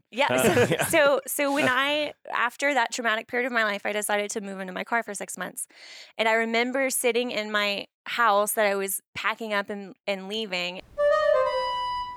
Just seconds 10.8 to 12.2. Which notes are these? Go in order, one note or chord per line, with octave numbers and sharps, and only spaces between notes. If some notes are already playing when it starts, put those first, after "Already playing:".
D5
D#5
D5
C5
B5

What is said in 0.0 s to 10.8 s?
yeah. So, Yeah. so, so when I, after that traumatic period of my life, I decided to move into my car for six months. And I remember sitting in my house that I was packing up and, and leaving,